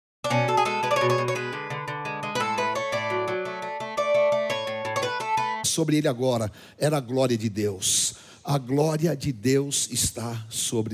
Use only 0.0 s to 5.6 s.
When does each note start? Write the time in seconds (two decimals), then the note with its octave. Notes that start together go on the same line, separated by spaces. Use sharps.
0.24 D4
0.30 B2 C#4
0.48 B2 A4
0.57 G#4
0.65 G#3 A4
0.83 G#3 B4
0.91 D5
0.96 C#5
1.01 B2
1.10 C#5
1.18 B2
1.28 C#5
1.35 G#3 B4
1.53 D3
1.70 D3
1.88 D3
2.05 G#3
2.23 G#3
2.35 B4
2.40 A2 A4
2.58 A3 B4
2.75 A3 C#5
2.92 A2 D5
3.10 F#3
3.28 F#3
3.45 A3
3.62 A3
3.80 A3
3.97 A3 D5
4.14 A3
4.32 A3
4.50 A2 C#5
4.67 A2
4.85 A2
4.96 C#5
5.02 A3 B4
5.20 A3 A4
5.37 A3 B4